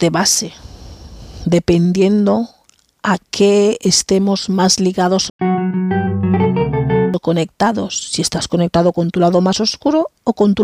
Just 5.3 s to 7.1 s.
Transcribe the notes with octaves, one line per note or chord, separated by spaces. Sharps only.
F#3 F#4
F#3
F#3
G2 G4
G2
F#3
G4
C3 A4
D2 A#4
C3 A4
F#3 A4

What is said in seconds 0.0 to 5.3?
de base, dependiendo a qué estemos más ligados